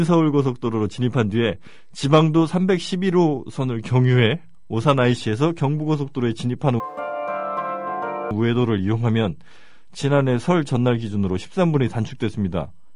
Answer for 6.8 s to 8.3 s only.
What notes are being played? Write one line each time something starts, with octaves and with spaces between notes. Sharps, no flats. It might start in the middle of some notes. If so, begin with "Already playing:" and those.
Already playing: D3 C5
D4 D5 F5
G3 C5 E5
F4 C5 E5
D3
A#4 D5